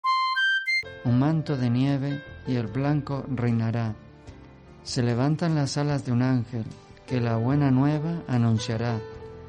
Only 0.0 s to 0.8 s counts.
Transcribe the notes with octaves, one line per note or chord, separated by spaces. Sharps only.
C6
G6
C7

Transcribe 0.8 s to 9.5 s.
un manto de nieve y el blanco reinará. Se levantan las alas de un ángel que la buena nueva anunciará.